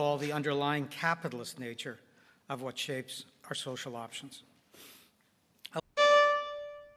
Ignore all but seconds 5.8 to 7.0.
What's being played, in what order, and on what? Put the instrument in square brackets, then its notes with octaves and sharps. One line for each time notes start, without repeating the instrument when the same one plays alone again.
[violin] D5